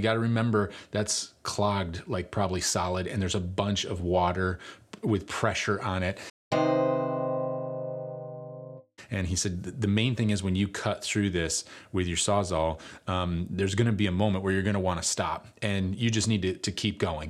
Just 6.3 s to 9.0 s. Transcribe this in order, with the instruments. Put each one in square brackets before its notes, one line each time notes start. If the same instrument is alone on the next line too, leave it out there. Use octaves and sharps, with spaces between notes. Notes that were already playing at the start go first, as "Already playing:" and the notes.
[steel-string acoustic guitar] C3 D#3 B4 C5 D#5